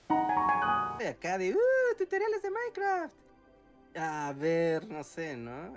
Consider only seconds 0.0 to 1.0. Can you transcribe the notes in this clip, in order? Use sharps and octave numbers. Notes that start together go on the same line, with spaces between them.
D#4 F#5 A#5
G#5
A#5 C#6
G#5
D#6 F#6
G#5